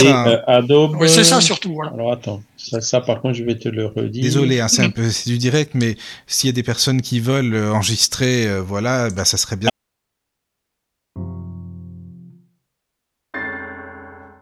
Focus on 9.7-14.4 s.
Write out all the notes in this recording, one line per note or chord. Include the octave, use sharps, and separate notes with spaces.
F#2 C3 F3
F1 C#2 C#5 G6 A6 C7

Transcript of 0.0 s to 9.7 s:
Et, ça. hein. euh, Adobe. Oui, c'est ça euh, surtout. Voilà. Alors attends, ça, ça, par contre, je vais te le redire. Désolé, hein, c'est un peu du direct, mais s'il y a des personnes qui veulent euh, enregistrer, euh, voilà, bah, ça serait bien